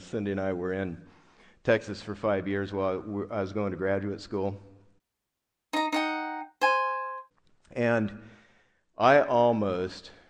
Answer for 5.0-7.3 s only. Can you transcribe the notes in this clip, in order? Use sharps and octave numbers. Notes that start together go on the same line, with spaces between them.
D#4 A#5
D#4 F#5 G5
C5 G#5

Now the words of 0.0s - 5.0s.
Cindy and I were in Texas for five years while I was going to graduate school.